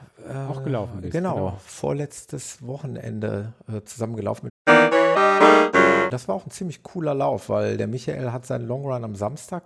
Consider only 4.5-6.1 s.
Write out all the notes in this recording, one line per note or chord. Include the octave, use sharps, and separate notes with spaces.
D#3 E3 A#3 B3 D5
E3 C#5
G3 D4 G4 D#5
G3 A3 A#3 D#4 G#4
F#2 C#3 F#3 G3 F4